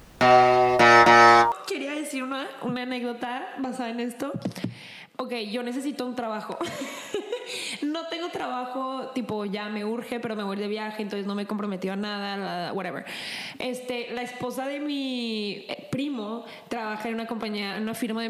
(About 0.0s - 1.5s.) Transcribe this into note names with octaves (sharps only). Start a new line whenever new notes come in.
B2
A#2
A#2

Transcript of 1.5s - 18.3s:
quería decir una, una anécdota basada en esto. Ok, yo necesito un trabajo. no tengo trabajo, tipo, ya me urge, pero me voy de viaje, entonces no me he comprometido a nada, whatever. Este, la esposa de mi eh, primo trabaja en una compañía, en una firma de